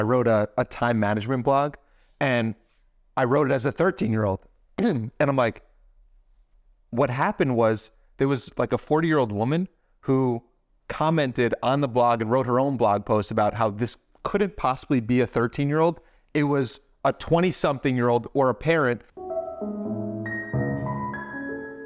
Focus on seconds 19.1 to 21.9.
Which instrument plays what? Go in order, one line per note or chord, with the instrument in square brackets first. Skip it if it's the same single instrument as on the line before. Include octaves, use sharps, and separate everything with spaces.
[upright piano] F#4
E5
D#5
G#3
A2
A#6
C#2
B5
G#6
C#4
A4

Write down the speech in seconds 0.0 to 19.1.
wrote a, a time management blog and I wrote it as a 13 year old. and I'm like, what happened was there was like a 40 year old woman who commented on the blog and wrote her own blog post about how this couldn't possibly be a 13 year old. It was a 20 something year old or a parent